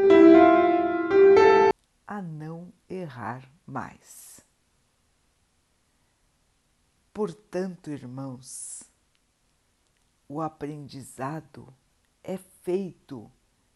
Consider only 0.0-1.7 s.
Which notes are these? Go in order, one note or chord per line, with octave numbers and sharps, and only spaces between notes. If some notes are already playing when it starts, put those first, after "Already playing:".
Already playing: G4
E4
F4
G4
A4